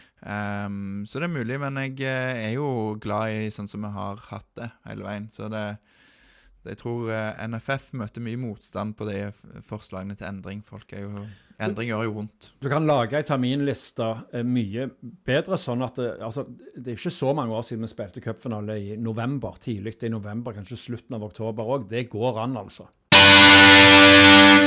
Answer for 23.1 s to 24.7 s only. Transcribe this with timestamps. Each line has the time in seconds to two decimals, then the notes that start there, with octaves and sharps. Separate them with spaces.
23.13 D4 B4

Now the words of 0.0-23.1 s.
Um, så det er mulig, men jeg eh, er jo glad i sånn som vi har hatt det hele veien. Så det, det jeg tror eh, NFF møter mye motstand på de forslagene til endring. Folk er jo Endring gjør jo vondt. Du kan lage ei terminliste eh, mye bedre, sånn at det, altså, det er ikke så mange år siden vi spilte cupfinale i november. Tidlig i november, kanskje slutten av oktober òg. Det går an, altså.